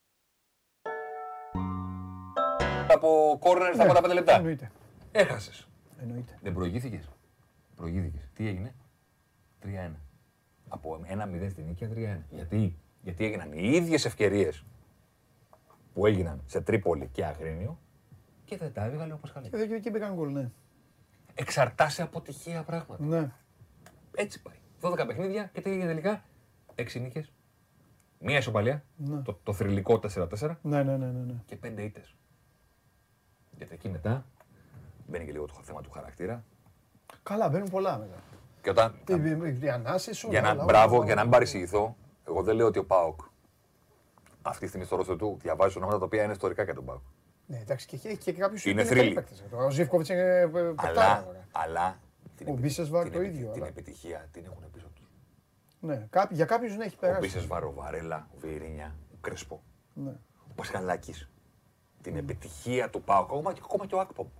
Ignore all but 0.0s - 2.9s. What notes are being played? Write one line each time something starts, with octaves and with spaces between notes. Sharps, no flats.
A4 D#5 F#5
F#2 A#5 C6 D6
C4 D5 E5 E6
C#2 D3 F#3 B3 B4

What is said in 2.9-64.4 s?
από κόρνερ στα Ναι, πρώτα πέντε λεπτά. Εννοείται. Έχασες. Εννοείται. Δεν προηγήθηκες. Προηγήθηκε. Τι έγινε; 3-1. Από 1-0 στην νίκαια 3-1. Γιατί, Γιατί έγιναν οι ίδιες ευκαιρίες που έγιναν σε Τρίπολη και Αγρίνιο και δεν τα έβγαλε ο Πασχαλάκης. Και εκεί μπήκαν γκολ, ναι. Εξαρτάσαι από τυχαία πράγματα. Ναι. Έτσι πάει. 12 παιχνίδια και τι έγινε τελικά. 6 νίκες. Μία ισοπαλία. Το, το θρηλυκό 4-4 Ναι, ναι, ναι, ναι. ναι. και 5 ήττες. Γιατί εκεί μετά μπαίνει και λίγο το θέμα του χαρακτήρα. Καλά, μπαίνουν πολλά μετά. Και όταν. Οι ανάσει, όλα. Για να, όλα, μπράβο, όλα. για να μην παρεξηγηθώ, εγώ δεν λέω ότι ο Πάοκ αυτή τη στιγμή στο ρόστο του διαβάζει ονόματα τα οποία είναι ιστορικά για τον Πάοκ. Ναι, εντάξει, και έχει και κάποιου Είναι θρύλοι. Ο Ζήφκοβιτς είναι ε, πετάρα. Αλλά, τώρα. αλλά την, Ο επι- Μπίσεσβαρ την το επι- ίδιο, Την αλλά. επιτυχία την έχουν πίσω τους. Ναι, κάποιοι- για κάποιους δεν έχει Ο περάσει. Μπίσεσβαρ, ο Βαρέλα, ο Βιερίνια, ο Κρέσπο, Ναι. ο Πασχαλάκης. Την επιτυχία του Πάοκ, ακόμα, και- ακόμα και ο Άκπομ.